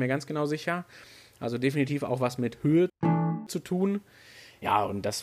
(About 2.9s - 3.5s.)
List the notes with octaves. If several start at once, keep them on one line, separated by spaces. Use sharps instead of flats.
E3 A3 D4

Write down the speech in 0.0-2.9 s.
mehr ganz genau sicher. Also definitiv auch was mit Höhe